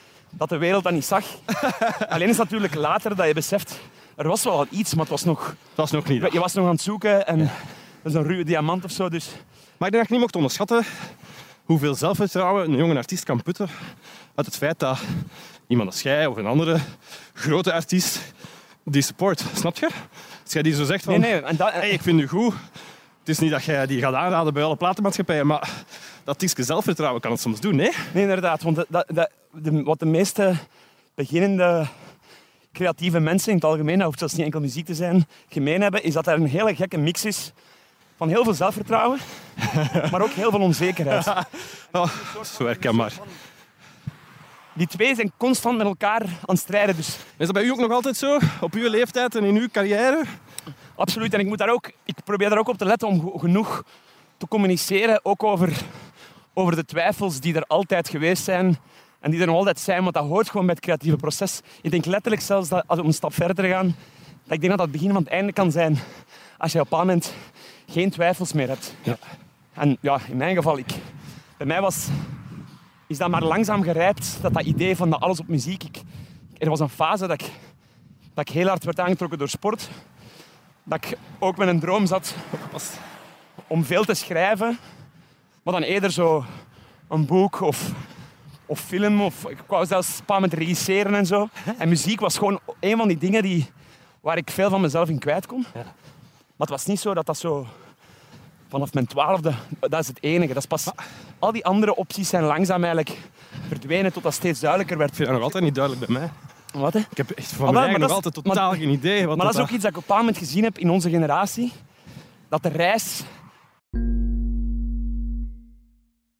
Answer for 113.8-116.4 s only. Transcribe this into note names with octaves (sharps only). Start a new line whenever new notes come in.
G1 A#3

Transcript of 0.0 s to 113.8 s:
dat de wereld dat niet zag. Alleen is het natuurlijk later dat je beseft, er was wel iets, maar het was nog, Dat was nog niet. je was nog aan het zoeken en dat is een ruwe diamant of zo. Dus Maar ik denk dat je niet mocht onderschatten hoeveel zelfvertrouwen een jonge artiest kan putten uit het feit dat iemand als jij of een andere grote artiest die support. Snap je? Als jij die zo zegt van... nee, nee. En dat, Hey, ik vind u goed. Het is niet dat jij die gaat aanraden bij alle platenmaatschappijen, maar dat tikje zelfvertrouwen kan het soms doen, nee? Nee, inderdaad. Want dat, dat, dat- de, wat de meeste beginnende creatieve mensen in het algemeen, dat hoeft zelfs niet enkel muziek te zijn, gemeen hebben, is dat er een hele gekke mix is van heel veel zelfvertrouwen, maar ook heel veel onzekerheid. Oh, zo herkenbaar. Die twee zijn constant met elkaar aan het strijden. Dus Is dat bij u ook nog altijd zo? Op uw leeftijd en in uw carrière? absoluut. En ik, moet daar ook, ik probeer daar ook op te letten om genoeg te communiceren, ook over, over de twijfels die er altijd geweest zijn en die er nog altijd zijn, want dat hoort gewoon bij het creatieve proces. Ik denk letterlijk zelfs dat, als we een stap verder gaan, dat ik denk dat dat het begin van het einde kan zijn als je op een moment geen twijfels meer hebt. Ja. En ja, in mijn geval, ik, bij mij was, is dat maar langzaam gerijpt, dat dat idee van dat alles op muziek. Ik, er was een fase dat ik, dat ik heel hard werd aangetrokken door sport. Dat ik ook met een droom zat om veel te schrijven, maar dan eerder zo een boek of, of film. Of, ik wou zelfs een paar met regisseren en zo. En muziek was gewoon een van die dingen die, waar ik veel van mezelf in kwijt kon. Maar het was niet zo dat dat zo vanaf mijn twaalfde, dat is het enige. Dat is pas, al die andere opties zijn langzaam eigenlijk verdwenen tot dat steeds duidelijker werd. Ik vind dat nog altijd niet duidelijk bij mij. Wat, hè? Ik heb echt van Ah, maar nog is- altijd totaal maar- geen idee. Wat Maar dat is ook iets dat ik op een bepaald moment gezien heb in onze generatie. Dat de reis